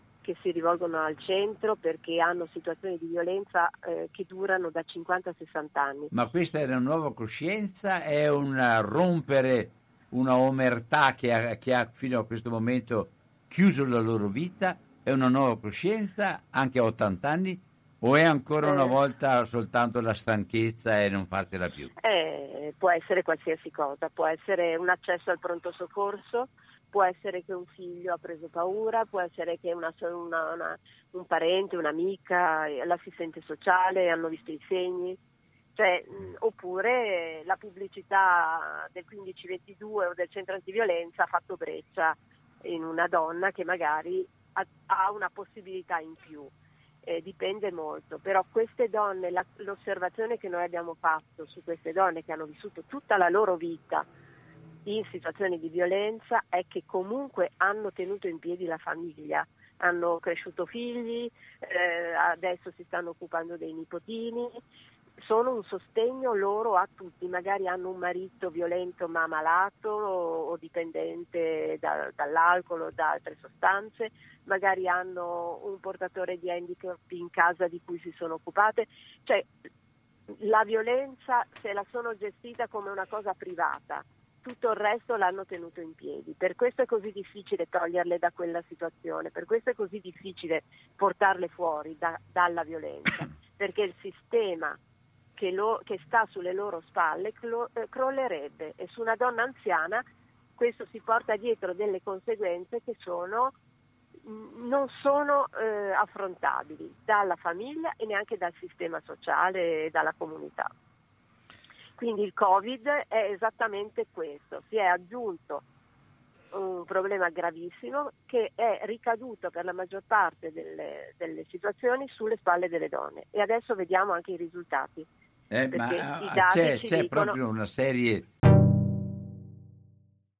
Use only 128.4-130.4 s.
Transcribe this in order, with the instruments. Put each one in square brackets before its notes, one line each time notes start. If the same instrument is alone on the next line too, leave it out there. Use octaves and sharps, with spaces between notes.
[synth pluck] G2 B2 D#3 G3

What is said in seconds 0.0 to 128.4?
che si rivolgono al centro perché hanno situazioni di violenza eh, che durano da 50 a 60 anni. Ma questa è una nuova coscienza? È un rompere una omertà che ha, che ha fino a questo momento chiuso la loro vita? È una nuova coscienza anche a 80 anni? O è ancora una eh. volta soltanto la stanchezza e non fartela più? Eh, può essere qualsiasi cosa, può essere un accesso al pronto soccorso, può essere che un figlio ha preso paura, può essere che una, una, una, un parente, un'amica, l'assistente sociale hanno visto i segni, cioè, mh, oppure la pubblicità del 1522 o del centro antiviolenza ha fatto breccia in una donna che magari ha, ha una possibilità in più. Eh, dipende molto, però queste donne, la, l'osservazione che noi abbiamo fatto su queste donne che hanno vissuto tutta la loro vita in situazioni di violenza è che comunque hanno tenuto in piedi la famiglia, hanno cresciuto figli, eh, adesso si stanno occupando dei nipotini, sono un sostegno loro a tutti, magari hanno un marito violento ma malato o, o dipendente da, dall'alcol o da altre sostanze, magari hanno un portatore di handicap in casa di cui si sono occupate, cioè la violenza se la sono gestita come una cosa privata, tutto il resto l'hanno tenuto in piedi. Per questo è così difficile toglierle da quella situazione, per questo è così difficile portarle fuori da, dalla violenza, perché il sistema che, lo, che, sta sulle loro spalle clo, eh, crollerebbe e su una donna anziana questo si porta dietro delle conseguenze che sono, mm, non sono eh, affrontabili dalla famiglia e neanche dal sistema sociale e dalla comunità. Quindi il Covid è esattamente questo, si è aggiunto un problema gravissimo che è ricaduto per la maggior parte delle, delle, situazioni sulle spalle delle donne. E adesso vediamo anche i risultati. Eh, ma c'è, c'è dicono... proprio una serie,